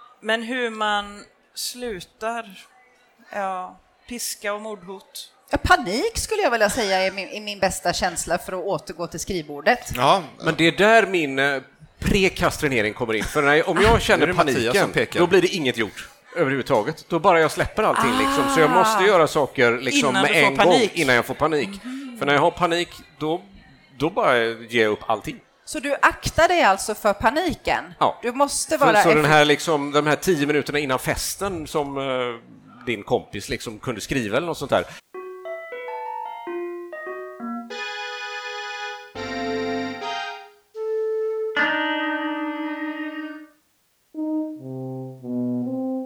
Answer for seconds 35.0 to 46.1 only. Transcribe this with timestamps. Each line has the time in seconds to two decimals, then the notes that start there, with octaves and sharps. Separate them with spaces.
35.14 F#4
35.45 E5
35.72 B4
35.88 A5
36.06 A#5
36.25 F5
36.47 F4
36.93 D#5
37.07 F#4
37.40 A#3
37.70 G#4 B4 G#5 F#6 A6 D#7
39.15 G1 C4 A4 F5 A#6 D7
40.01 G#4 F5 G5 A#5 D#6 G6
40.75 A4
41.57 D4 D#4
44.15 D#4
44.58 C3
45.22 B2
45.64 C4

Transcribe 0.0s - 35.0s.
men hur man slutar, ja, piska och mordhot. Ja, panik skulle jag vilja säga är min, är min bästa känsla för att återgå till skrivbordet. Ja, Men det är där min eh, prekastrinering kommer in. För när, om jag känner paniken, då blir det inget gjort överhuvudtaget. Då bara jag släpper allting liksom. Så jag måste göra saker liksom med en gång panik. innan jag får panik. För när jag har panik, då, då bara ger jag upp allting. Så du aktar dig alltså för paniken? Ja. Du måste vara... så den här, liksom, de här tio minuterna innan festen som eh, din kompis liksom kunde skriva eller något sånt där,